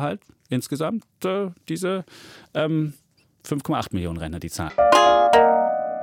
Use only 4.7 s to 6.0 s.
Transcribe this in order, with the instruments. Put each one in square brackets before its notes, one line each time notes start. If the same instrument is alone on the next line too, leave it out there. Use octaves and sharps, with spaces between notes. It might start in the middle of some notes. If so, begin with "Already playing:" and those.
[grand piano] D5 F5
[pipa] F4 G#4
[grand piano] D5 F5
[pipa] A#3 [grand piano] D#5 F#5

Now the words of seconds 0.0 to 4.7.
halt insgesamt äh, diese ähm, 5,8 Millionen Rentner, die Zahl.